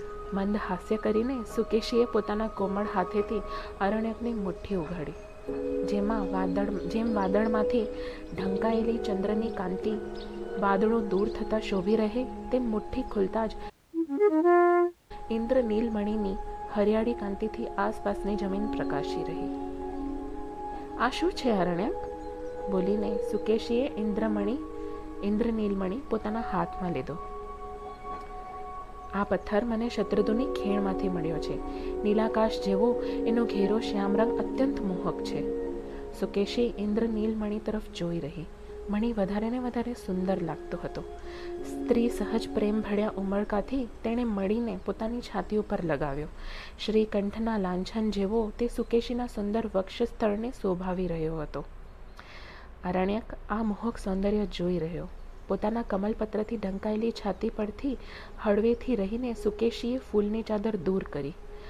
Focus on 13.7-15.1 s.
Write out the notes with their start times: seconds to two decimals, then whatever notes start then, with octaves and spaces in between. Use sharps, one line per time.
13.94 E4
14.06 C#4
14.18 G#4
14.29 D#4
14.41 F4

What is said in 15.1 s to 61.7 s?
ઇન્દ્ર નીલમણીની હરિયાળી કાંતિથી આસપાસની જમીન પ્રકાશી રહી. આ શું છે, અરણ્યક? બોલીને સુકેશીએ ઇન્દ્રમણી ઇન્દ્રનીલમણી પોતાના હાથમાં લીધો. આ પથ્થર મને શત્રુધુની ખેણમાંથી મળ્યો છે. નીલાકાશ જેવો એનો ઘેરો શ્યામ રંગ અત્યંત મોહક છે. સુકેશી ઇન્દ્ર નીલમણી તરફ જોઈ રહી. મણી વધારે ને વધારે સુંદર લાગતો હતો. સ્ત્રી સહજ પ્રેમ ભળ્યા ઉમળકાથી તેણે મળીને પોતાની છાતી ઉપર લગાવ્યો. શ્રીકંઠના લાંછન જેવો તે સુકેશીના સુંદર વક્ષસ્થળને શોભાવી રહ્યો હતો. આરણ્યક આ મોહક સૌંદર્ય જોઈ રહ્યો. પોતાના કમલપત્રથી ઢંકાયેલી છાતી પરથી હળવેથી રહીને સુકેશીએ ફૂલની ચાદર દૂર કરી.